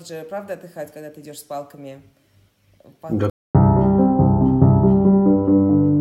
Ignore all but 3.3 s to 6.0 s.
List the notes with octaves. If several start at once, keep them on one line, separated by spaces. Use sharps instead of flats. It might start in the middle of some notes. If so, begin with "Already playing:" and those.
C2
G3
C4
C2
C3
C2
G3
G3
G2
G2
D3